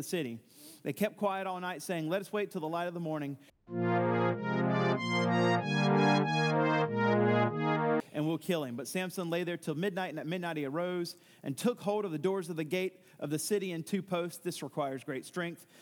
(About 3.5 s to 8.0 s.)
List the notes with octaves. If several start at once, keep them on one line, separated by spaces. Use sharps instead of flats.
A#2 F3 A#3 F4
G#4
C3 F3 G#3 A#4
D5
A#2 F3 A#3 C6
A#5
D3 G3 A#3 G#5
G#5
D#3 A#3 G#5
C5
A#2 G#3 A#4
G#4
D#3 A#3 G#4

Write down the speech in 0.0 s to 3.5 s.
city. They kept quiet all night, saying, Let us wait till the light of the morning,